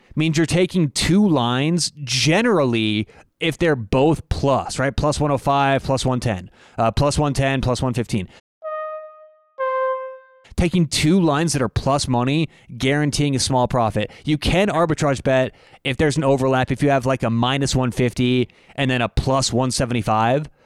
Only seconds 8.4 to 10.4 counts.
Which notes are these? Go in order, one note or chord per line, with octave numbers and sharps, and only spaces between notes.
D#5
C5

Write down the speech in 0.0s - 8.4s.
means you're taking two lines generally if they're both plus, right? Plus 105, plus 110, uh, plus 110, plus 115.